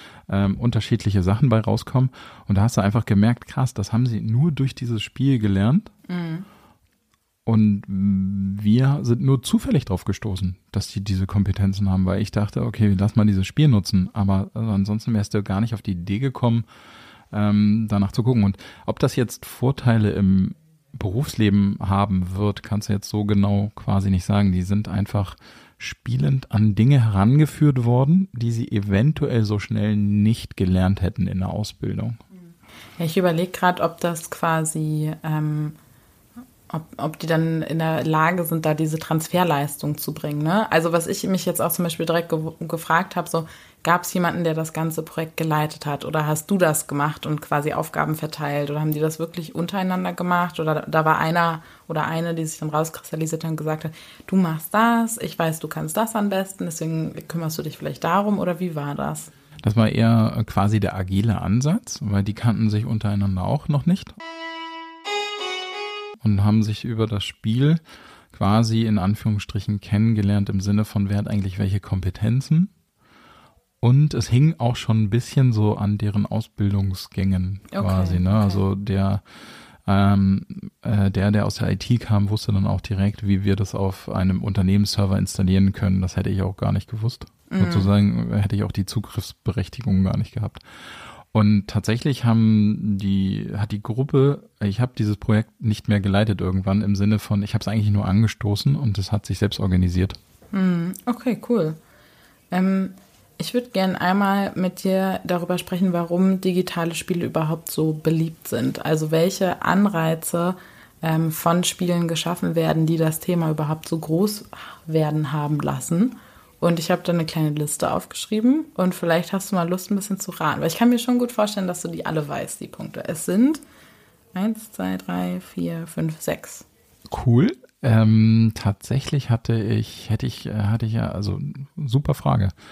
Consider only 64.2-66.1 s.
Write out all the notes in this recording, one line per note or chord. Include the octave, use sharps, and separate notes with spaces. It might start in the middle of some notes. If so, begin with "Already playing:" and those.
Already playing: E4
G#4
F#4
G#4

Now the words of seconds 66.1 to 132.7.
und haben sich über das Spiel quasi in Anführungsstrichen kennengelernt im Sinne von, wer hat eigentlich welche Kompetenzen und es hing auch schon ein bisschen so an deren Ausbildungsgängen okay, quasi. Ne? Okay. Also der, ähm, äh, der, der aus der IT kam, wusste dann auch direkt, wie wir das auf einem Unternehmensserver installieren können. Das hätte ich auch gar nicht gewusst. Mhm. Sozusagen hätte ich auch die Zugriffsberechtigung gar nicht gehabt. Und tatsächlich haben die, hat die Gruppe, ich habe dieses Projekt nicht mehr geleitet irgendwann im Sinne von, ich habe es eigentlich nur angestoßen und es hat sich selbst organisiert. Mhm. Okay, cool. Ähm, Ich würde gerne einmal mit dir darüber sprechen, warum digitale Spiele überhaupt so beliebt sind. Also welche Anreize ähm, von Spielen geschaffen werden, die das Thema überhaupt so groß werden haben lassen. Und ich habe da eine kleine Liste aufgeschrieben und vielleicht hast du mal Lust, ein bisschen zu raten. Weil ich kann mir schon gut vorstellen, dass du die alle weißt, die Punkte. Es sind eins, zwei, drei, vier, fünf, sechs. Cool. Ähm, tatsächlich hatte ich, hätte ich, äh, hatte ich ja, also super Frage.